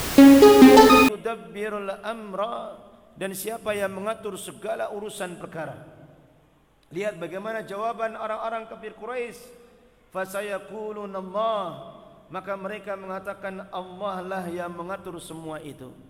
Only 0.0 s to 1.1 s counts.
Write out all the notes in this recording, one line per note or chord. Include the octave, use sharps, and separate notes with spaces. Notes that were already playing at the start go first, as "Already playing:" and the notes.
C#4
G#4
C4
A4
D#6